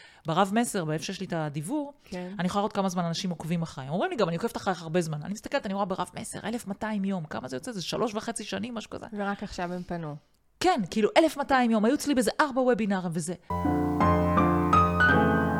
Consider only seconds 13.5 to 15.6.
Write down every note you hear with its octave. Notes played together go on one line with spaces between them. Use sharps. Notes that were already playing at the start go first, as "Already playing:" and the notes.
Already playing: F2 B5
D3 F3
F2 C6
D3 F3 D6
F2 D#6
F#6
C#3 E3 A3 G6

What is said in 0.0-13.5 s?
ברב מסר, באיפה שיש לי את הדיבור, כן. אני יכולה לראות כמה זמן אנשים עוקבים אחריי. הם אומרים לי גם, אני עוקבת אחריך הרבה זמן. אני מסתכלת, אני רואה ברב מסר, 1,200 יום, כמה זה יוצא? זה שלוש וחצי שנים, משהו כזה. ורק עכשיו הם פנו. כן, כאילו 1,200 יום, היו אצלי באיזה ארבע וובינארים וזה.